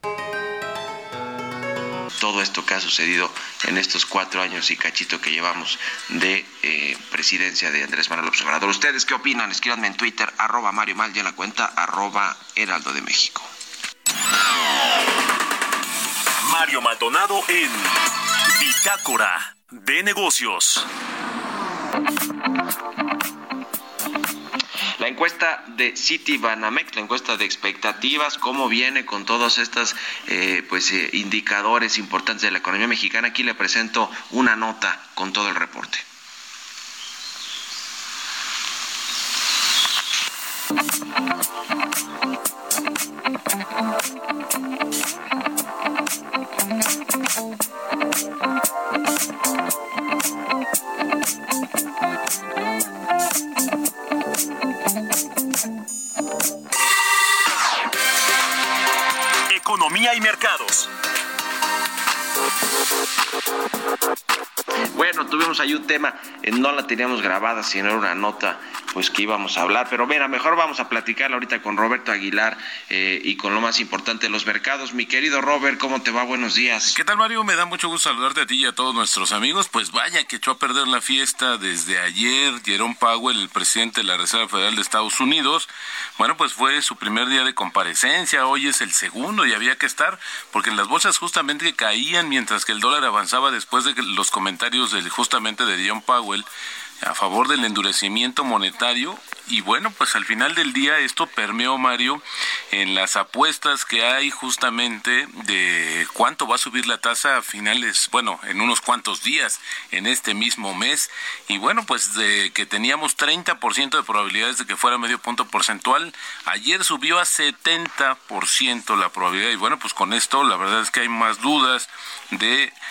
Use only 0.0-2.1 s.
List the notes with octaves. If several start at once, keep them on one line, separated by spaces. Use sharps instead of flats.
G#3
D#5
G5
E5
A5
A4
B2
A4
F#4
C#5
B3
F#3